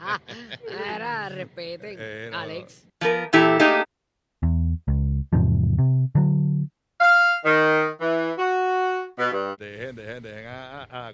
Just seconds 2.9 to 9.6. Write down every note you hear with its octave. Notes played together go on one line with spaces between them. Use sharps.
F3 B3 A#4
A#2 E3 E4 G4 A4
A3 A#3 D4 D#4 G4 G#4
E2
C#2
E2 G#2 C3 F3
C3
D3 F#3
F5
D#3
E3
F#4
B2
G2